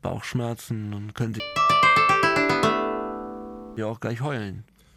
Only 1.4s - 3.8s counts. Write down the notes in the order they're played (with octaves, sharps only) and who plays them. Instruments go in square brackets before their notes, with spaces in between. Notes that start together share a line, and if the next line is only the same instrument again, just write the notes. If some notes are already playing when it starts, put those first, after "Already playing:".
Already playing: [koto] D5
[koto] E5 [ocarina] D6
[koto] D5
C5
A4
G4
E4
D4
B3
A3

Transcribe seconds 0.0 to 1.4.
Bauchschmerzen und könnte